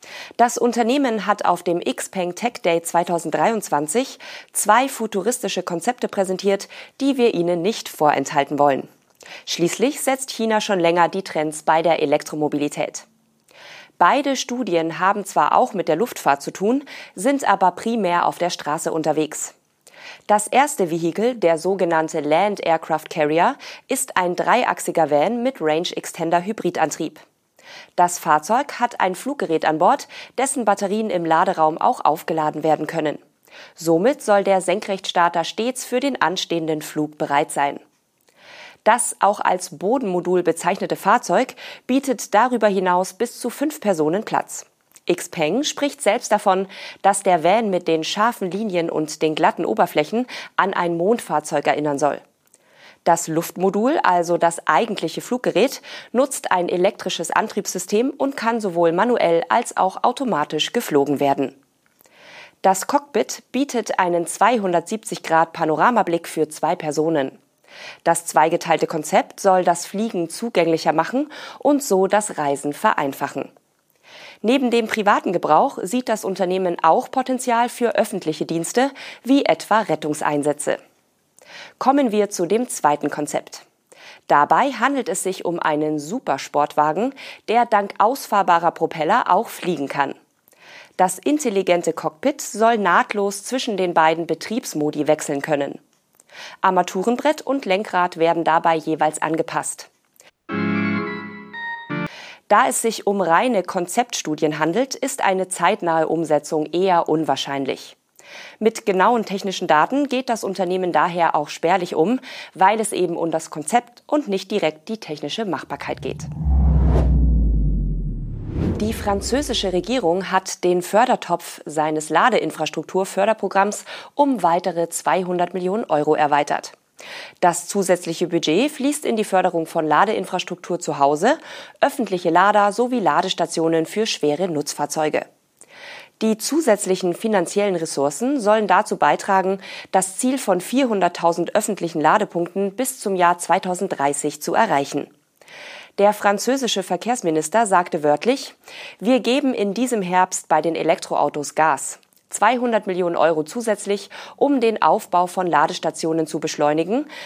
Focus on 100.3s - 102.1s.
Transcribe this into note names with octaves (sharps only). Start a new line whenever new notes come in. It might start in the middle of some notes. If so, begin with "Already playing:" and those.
G#2 F3 G#3 C#4 E4 G5
C6
D6
C#6
C6
B5
A#5
D3 F3 A3 D4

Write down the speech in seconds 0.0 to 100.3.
Das Unternehmen hat auf dem Xpeng Tech Day 2023 zwei futuristische Konzepte präsentiert, die wir Ihnen nicht vorenthalten wollen. Schließlich setzt China schon länger die Trends bei der Elektromobilität. Beide Studien haben zwar auch mit der Luftfahrt zu tun, sind aber primär auf der Straße unterwegs. Das erste Vehikel, der sogenannte Land Aircraft Carrier, ist ein dreiachsiger Van mit Range Extender Hybridantrieb. Das Fahrzeug hat ein Fluggerät an Bord, dessen Batterien im Laderaum auch aufgeladen werden können. Somit soll der Senkrechtstarter stets für den anstehenden Flug bereit sein. Das auch als Bodenmodul bezeichnete Fahrzeug bietet darüber hinaus bis zu fünf Personen Platz. Xpeng spricht selbst davon, dass der Van mit den scharfen Linien und den glatten Oberflächen an ein Mondfahrzeug erinnern soll. Das Luftmodul, also das eigentliche Fluggerät, nutzt ein elektrisches Antriebssystem und kann sowohl manuell als auch automatisch geflogen werden. Das Cockpit bietet einen 270 Grad Panoramablick für zwei Personen. Das zweigeteilte Konzept soll das Fliegen zugänglicher machen und so das Reisen vereinfachen. Neben dem privaten Gebrauch sieht das Unternehmen auch Potenzial für öffentliche Dienste, wie etwa Rettungseinsätze. Kommen wir zu dem zweiten Konzept. Dabei handelt es sich um einen Supersportwagen, der dank ausfahrbarer Propeller auch fliegen kann. Das intelligente Cockpit soll nahtlos zwischen den beiden Betriebsmodi wechseln können. Armaturenbrett und Lenkrad werden dabei jeweils angepasst.